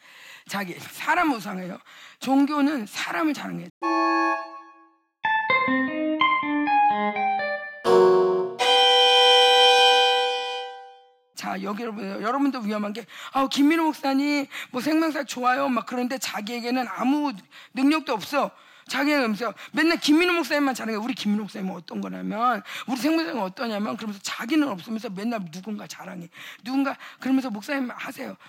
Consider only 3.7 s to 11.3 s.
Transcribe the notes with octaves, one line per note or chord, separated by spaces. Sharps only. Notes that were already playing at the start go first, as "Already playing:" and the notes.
E4 C#5 G#5 A5
A5
C5
C4
D#4
C6
D4
G#5
G#3
G5
D5
C3 E3 F#3 A#3 F#4 A#4
B4 G5